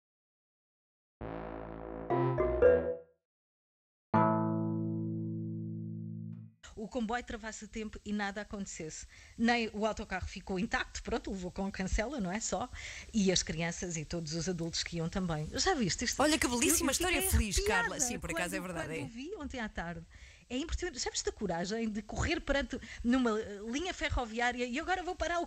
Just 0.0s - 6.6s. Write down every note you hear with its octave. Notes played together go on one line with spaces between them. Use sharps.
A1
C3 F4 F5
B1 F#4 D#5
E2 B4 C#5 E5
A2 E3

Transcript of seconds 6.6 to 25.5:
O comboio travasse a tempo e nada acontecesse. Nem o autocarro ficou intacto, pronto, levou com cancela, não é só? E as crianças e todos os adultos que iam também. Já viste isto? Olha que belíssima Eu- eu história feliz, Carla. Sim, por acaso é quando- verdade, Quando é. o vi ontem à tarde. É impressionante. Sabes a coragem de correr perante numa eh, linha ferroviária e agora vou parar o